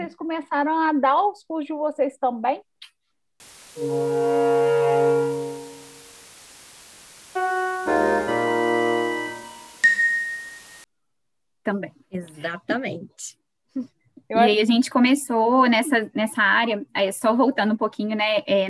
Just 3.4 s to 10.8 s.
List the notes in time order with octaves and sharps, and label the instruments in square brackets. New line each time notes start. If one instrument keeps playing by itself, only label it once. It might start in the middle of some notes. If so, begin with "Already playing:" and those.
[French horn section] C#3 A#4
[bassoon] F#4
[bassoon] D#2 [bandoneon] G#3 D#4 F4
[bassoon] A#2 [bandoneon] D#4 B5
[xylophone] A#6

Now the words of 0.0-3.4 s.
vocês começaram a dar os cursos de vocês também?